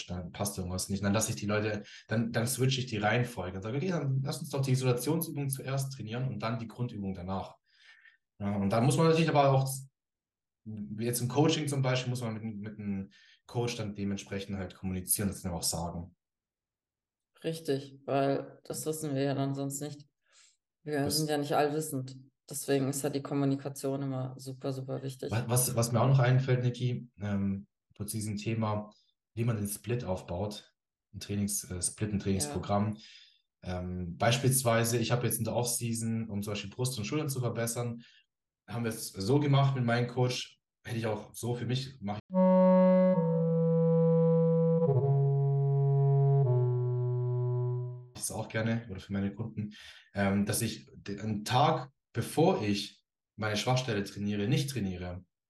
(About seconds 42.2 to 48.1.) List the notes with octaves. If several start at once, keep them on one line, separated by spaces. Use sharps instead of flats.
F#3
E3
E3
C#3
B2
C#3
B2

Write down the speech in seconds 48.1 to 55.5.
ich es auch gerne oder für meine Kunden, ähm, dass ich einen Tag, bevor ich meine Schwachstelle trainiere, nicht trainiere.